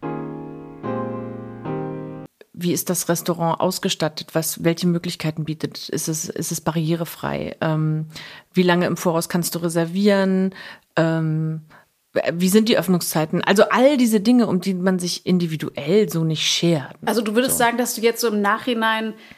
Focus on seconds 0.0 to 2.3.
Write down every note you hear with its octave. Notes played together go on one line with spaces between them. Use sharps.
D#3 A#3 C#4 F4 G#4
A#2 G#3 C4 G4 C5
D#3 G3 C4 G4